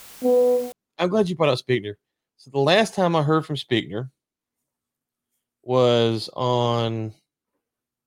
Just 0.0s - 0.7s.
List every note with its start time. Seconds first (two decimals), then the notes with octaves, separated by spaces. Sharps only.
0.23 B3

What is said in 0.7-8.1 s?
I'm glad you brought up Spigner. So the last time I heard from Spigner, was on